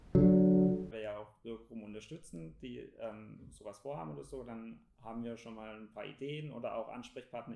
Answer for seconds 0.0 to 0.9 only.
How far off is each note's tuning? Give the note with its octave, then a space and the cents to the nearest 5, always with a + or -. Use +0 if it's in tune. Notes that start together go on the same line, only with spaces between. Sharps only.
D3 -15 F#3 +0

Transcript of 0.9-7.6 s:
wir ja auch Bürgergruppen unterstützen, die ähm, sowas vorhaben oder so, dann haben wir schon mal ein paar Ideen oder auch Ansprechpartner